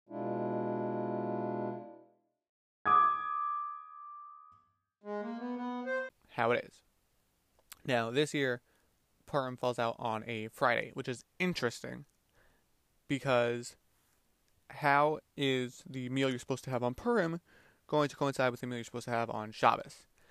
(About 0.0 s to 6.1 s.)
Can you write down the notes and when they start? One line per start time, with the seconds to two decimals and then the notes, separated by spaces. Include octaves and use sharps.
0.09 B2 G#3 D4 E4 F4
2.86 D6 D#6 G#6
5.04 G#3
5.22 A#3
5.39 B3
5.56 B3
5.85 C5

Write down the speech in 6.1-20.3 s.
how it is. Now, this year, Purim falls out on a Friday, which is interesting because how is the meal you're supposed to have on Purim going to coincide with the meal you're supposed to have on Shabbos?